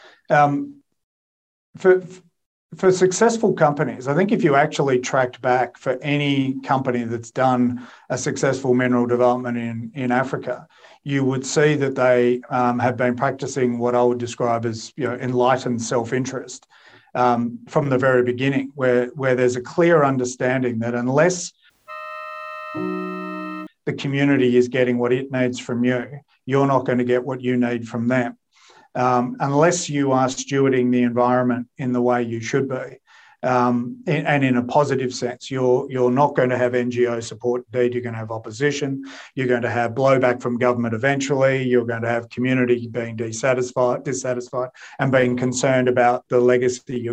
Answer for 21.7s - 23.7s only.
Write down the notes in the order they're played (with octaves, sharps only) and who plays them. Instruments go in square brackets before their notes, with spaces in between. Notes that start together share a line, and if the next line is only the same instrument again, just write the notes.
[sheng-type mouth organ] D#5 C6 E6
[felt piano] F#3 D#4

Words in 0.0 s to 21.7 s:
Um, for, for successful companies, I think if you actually tracked back for any company that's done a successful mineral development in, in Africa, you would see that they um, have been practicing what I would describe as you know, enlightened self interest um, from the very beginning, where, where there's a clear understanding that unless